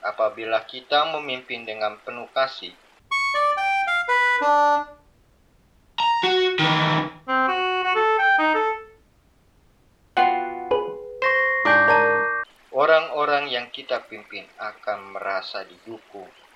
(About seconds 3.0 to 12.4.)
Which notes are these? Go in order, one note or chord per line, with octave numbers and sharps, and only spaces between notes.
C#6
D5
G5
F5
B4
D4
A#5
F#4
D#3 E3
C4
F#4
F#4
A4
G5
D#4
A4
B3 F4 F#4 F#5 G5 F#6 C7
G#4 B4
C5 C#6 A#6 C7
G#2 D4 E4 G#5 D6 G6
A#4 D5 A5 A#5 D#7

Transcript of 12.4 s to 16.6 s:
orang-orang yang kita pimpin akan merasa didukung,